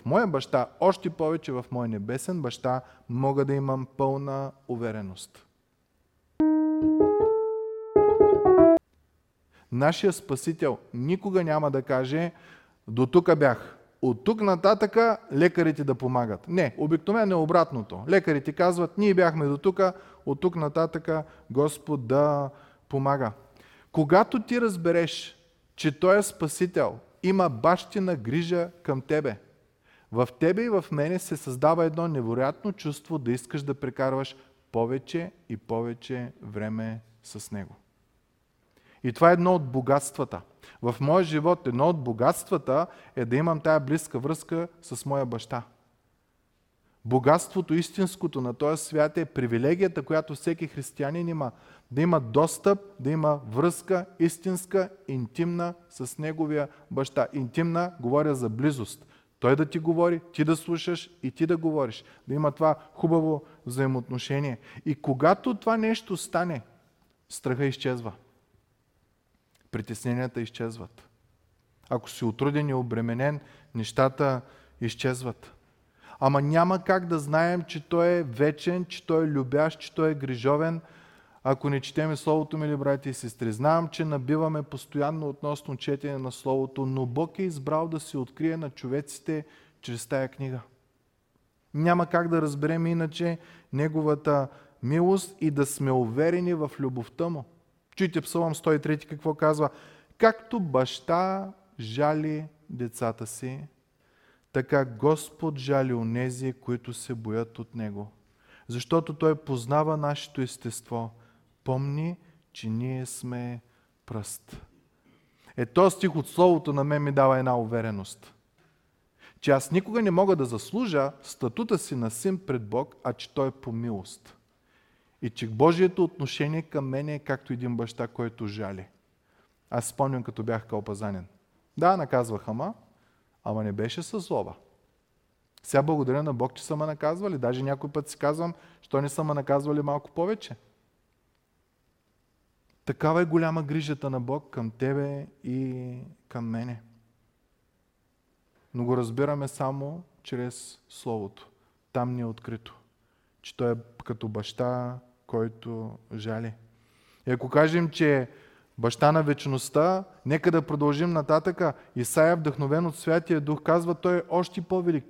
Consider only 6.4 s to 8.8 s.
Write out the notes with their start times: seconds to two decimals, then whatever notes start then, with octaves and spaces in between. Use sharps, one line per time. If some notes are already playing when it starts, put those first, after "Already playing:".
Already playing: D#4
6.82 D#4
7.00 G#4
7.20 A4
7.96 G#4
8.08 A4
8.20 G#4
8.32 G#4
8.45 F#4
8.58 E4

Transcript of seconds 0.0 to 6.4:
моя баща, още повече в моя небесен баща, мога да имам пълна увереност.